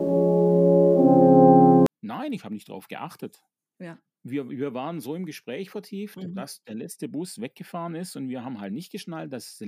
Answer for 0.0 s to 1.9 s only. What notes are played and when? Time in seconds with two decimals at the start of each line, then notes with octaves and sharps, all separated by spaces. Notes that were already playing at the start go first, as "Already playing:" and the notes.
Already playing: F3 G#3 C#4
0.95 C#3 F3 C4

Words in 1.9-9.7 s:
Nein, ich habe nicht drauf geachtet. Ja. wir, wir waren so im Gespräch vertieft, Mhm. dass der letzte Bus weggefahren ist und wir haben halt nicht geschnallt, dass es der